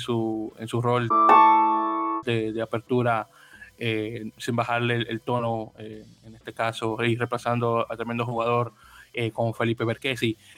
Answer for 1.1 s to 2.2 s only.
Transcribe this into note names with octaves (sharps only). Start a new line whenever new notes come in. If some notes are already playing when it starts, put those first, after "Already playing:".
Already playing: A3 E4 D6
A5 C#6